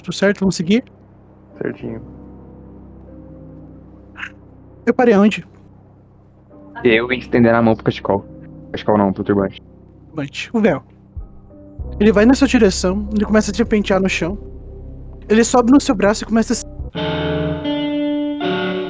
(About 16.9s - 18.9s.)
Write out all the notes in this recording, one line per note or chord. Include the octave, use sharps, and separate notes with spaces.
E2 D3 A4 D#5 A5
D4
F#3 D4 F#4 F5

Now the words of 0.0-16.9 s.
Tudo certo? Vamos seguir? Certinho. Eu parei aonde? Eu ia estender a mão pro cachecol. Cachecol não, pro turbante. Bante, o véu. Ele vai na sua direção, ele começa a te pentear no chão. Ele sobe no seu braço e começa a se